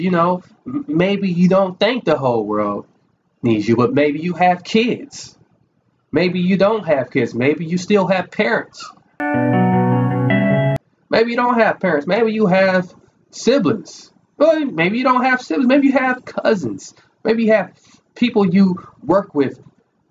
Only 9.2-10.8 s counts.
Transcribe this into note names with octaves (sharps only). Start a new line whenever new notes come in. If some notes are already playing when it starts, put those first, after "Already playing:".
Already playing: D4 F#5
B2
F#3
B2
C#4
B2
G3 E5
C#3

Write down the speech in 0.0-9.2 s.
You know, maybe you don't think the whole world needs you, but maybe you have kids. Maybe you don't have kids. Maybe you still have parents.